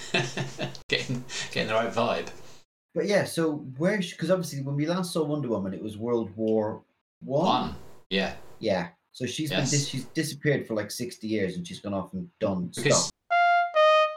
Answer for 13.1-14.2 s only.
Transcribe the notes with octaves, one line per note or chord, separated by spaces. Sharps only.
F5
D#5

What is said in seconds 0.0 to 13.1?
getting getting the right vibe. But yeah, so where? Because obviously, when we last saw Wonder Woman, it was World War One. One, yeah. Yeah. So she's Yes. been dis- she's disappeared for like sixty years, and she's gone off and done Because